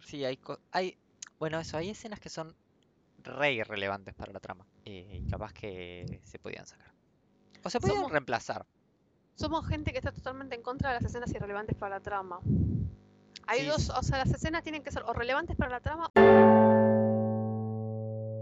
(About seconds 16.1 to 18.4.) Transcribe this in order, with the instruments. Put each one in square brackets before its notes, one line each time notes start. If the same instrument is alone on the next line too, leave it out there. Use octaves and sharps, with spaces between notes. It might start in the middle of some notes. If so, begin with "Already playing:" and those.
[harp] A2 G4 A4 F5 A5